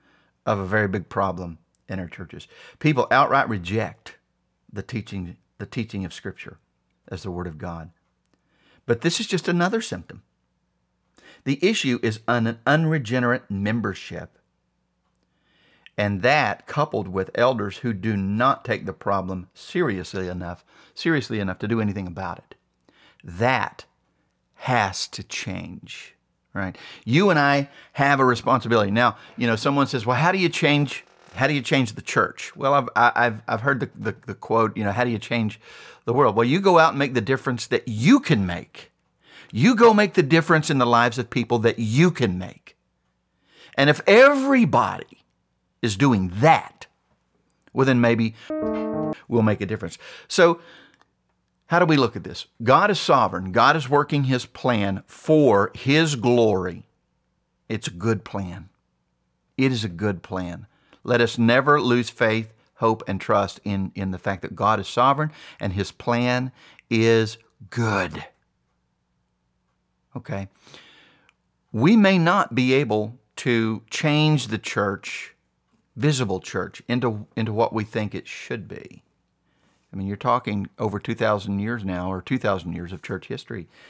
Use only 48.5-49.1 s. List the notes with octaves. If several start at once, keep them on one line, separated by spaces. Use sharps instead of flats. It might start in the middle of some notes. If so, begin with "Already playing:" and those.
Already playing: D#4
A3
D#3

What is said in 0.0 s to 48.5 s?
of a very big problem in our churches. People outright reject the teaching, the teaching of Scripture as the Word of God. But this is just another symptom. The issue is an unregenerate membership. And that coupled with elders who do not take the problem seriously enough, seriously enough to do anything about it. That has to change, right? You and I have a responsibility. Now, you know, someone says, well, how do you change how do you change the church? Well, I've, I've, I've heard the, the, the, quote, you know, how do you change the world? Well, you go out and make the difference that you can make. You go make the difference in the lives of people that you can make. And if everybody is doing that, well, then maybe